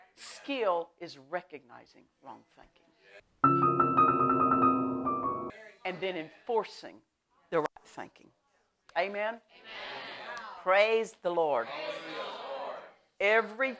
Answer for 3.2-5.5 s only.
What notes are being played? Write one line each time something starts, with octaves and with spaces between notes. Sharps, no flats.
C#3 F3 E6
D#6
E6
D#6
E6
D#6
E6
D#6
E6
D#6
D6
C#6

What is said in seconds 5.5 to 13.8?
and then enforcing the right thinking. Amen? Amen. Praise the Lord. Every